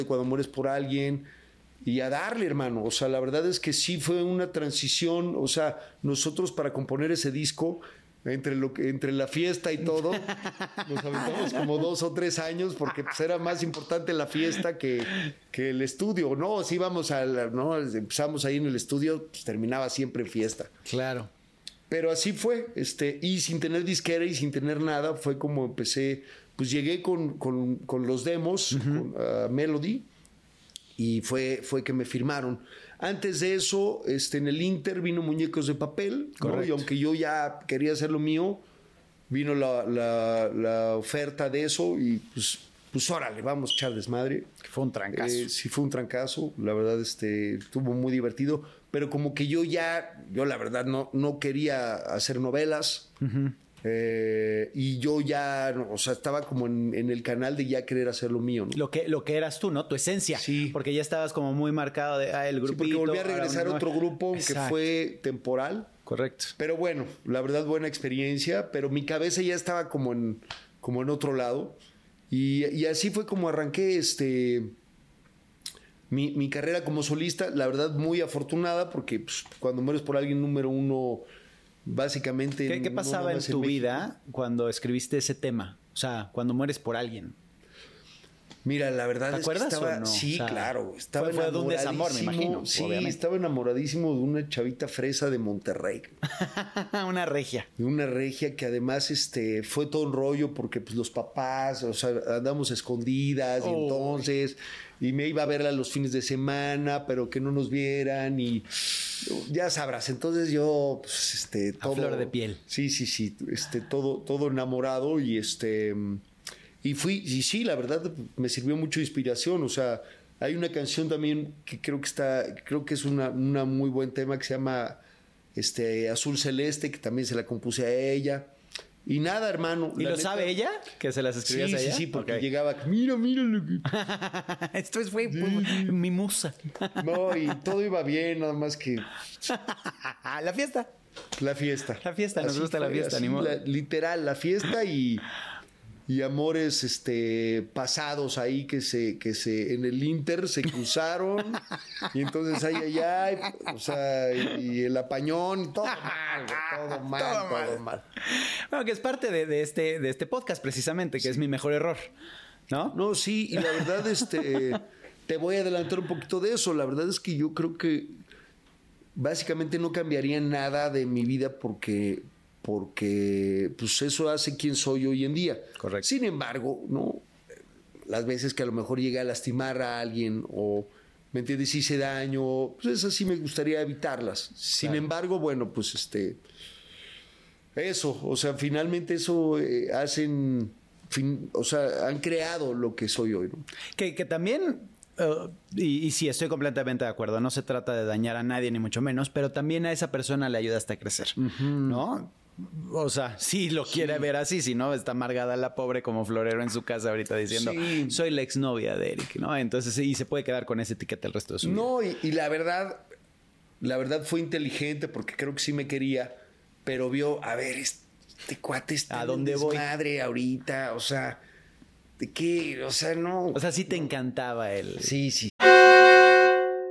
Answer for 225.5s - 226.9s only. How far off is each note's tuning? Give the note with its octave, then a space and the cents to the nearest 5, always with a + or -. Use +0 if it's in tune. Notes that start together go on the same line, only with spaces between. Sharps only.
F#4 +0 C5 +0